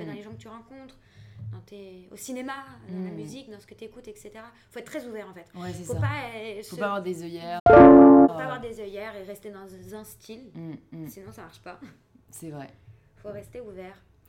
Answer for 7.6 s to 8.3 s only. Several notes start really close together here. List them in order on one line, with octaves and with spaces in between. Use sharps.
F5 A4 D5 F4 C#4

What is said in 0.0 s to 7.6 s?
être dans les gens que tu rencontres. dans tes, au cinéma, dans la Mm. musique, dans ce que tu écoutes, etc. faut être très ouvert en fait. Ouais, Faut ça. pas, euh, Faut se- pas avoir des œillères.